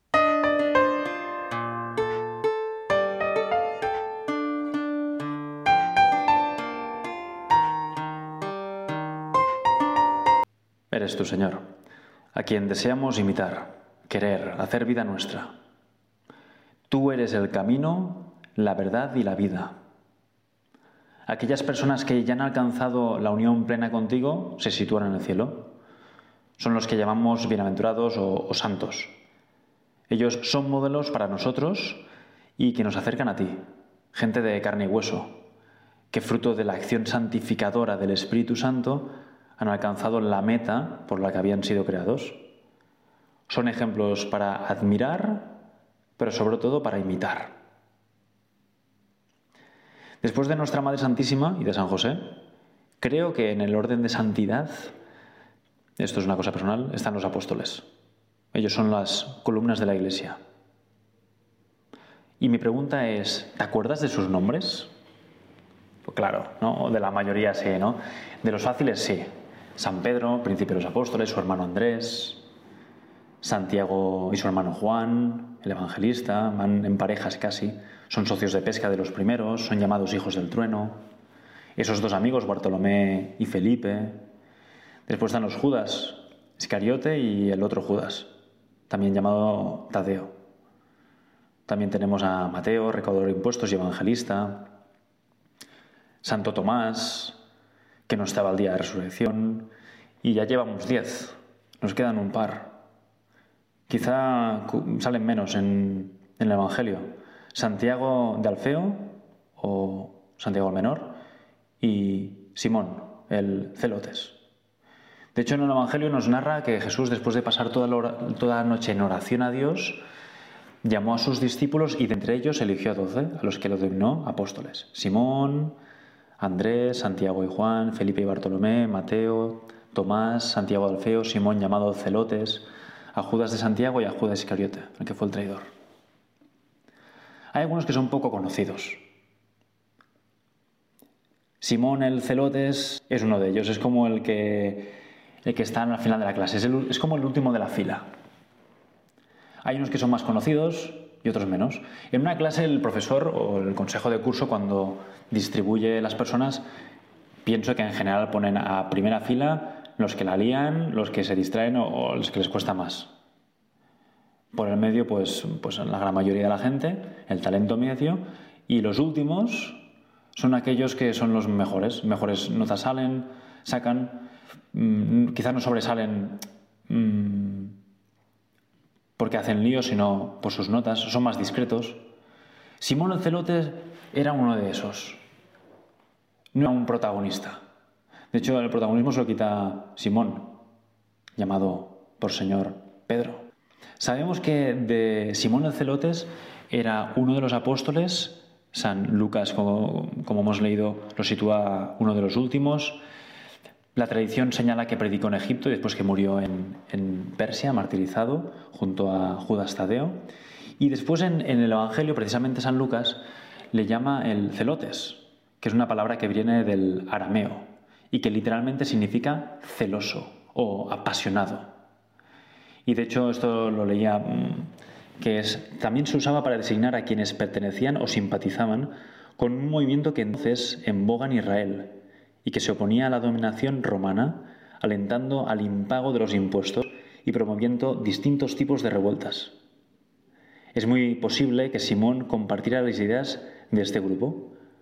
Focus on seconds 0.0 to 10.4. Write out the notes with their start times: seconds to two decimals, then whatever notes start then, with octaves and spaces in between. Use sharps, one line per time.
0.14 D4 D#5
0.44 D5
0.59 D4
0.75 C5
1.05 F4
1.51 A#2
1.97 A4
2.44 A4
2.90 G3 D5
3.20 D#5
3.36 A4
3.51 F5
3.82 A4 G5
4.28 D4
4.74 D4
5.20 D3
5.66 F3 G5
5.97 G5
6.12 D4
6.28 A5
6.58 A#3
7.04 F4
7.50 D#3 A#5
7.97 D#3
8.42 G3
8.88 D#3
9.34 C5 C6
9.65 A#5
9.80 D4
9.96 A#5
10.26 C5 A#5